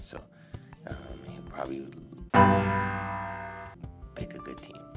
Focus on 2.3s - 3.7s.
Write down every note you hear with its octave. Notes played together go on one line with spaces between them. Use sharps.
B1 G2 B5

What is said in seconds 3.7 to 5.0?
pick a good team.